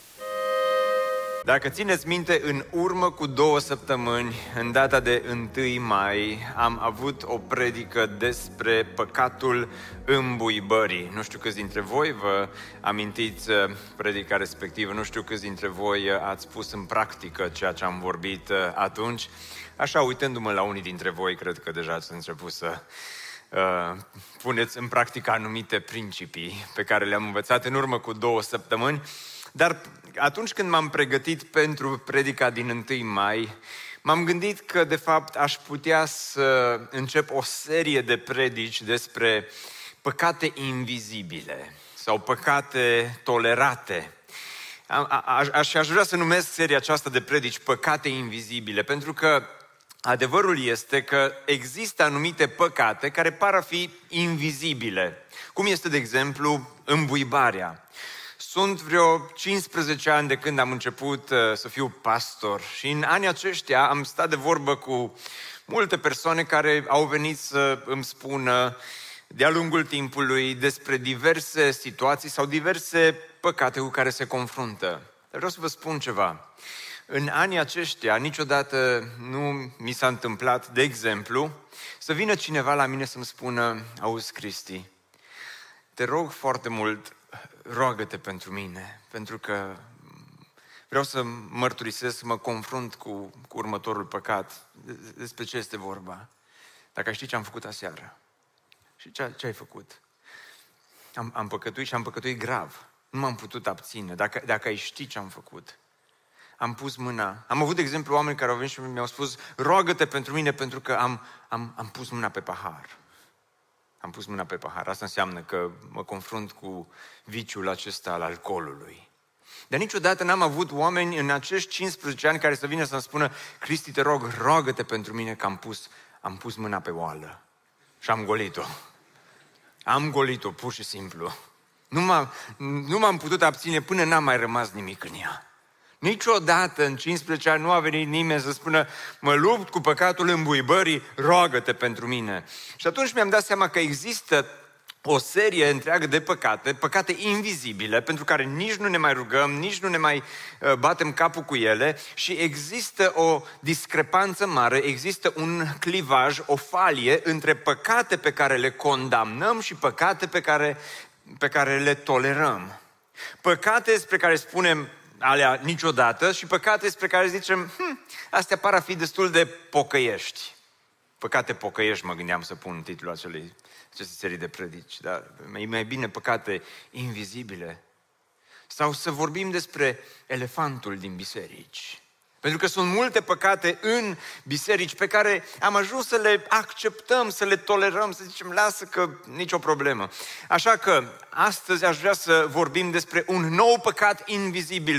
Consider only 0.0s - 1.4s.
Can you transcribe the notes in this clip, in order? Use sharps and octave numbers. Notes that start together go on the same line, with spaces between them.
C5 D#5